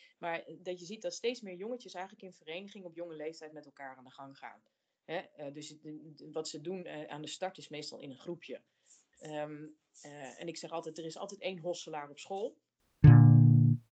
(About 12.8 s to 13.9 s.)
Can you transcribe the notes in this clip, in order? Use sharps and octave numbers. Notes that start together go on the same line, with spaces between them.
A#2 D3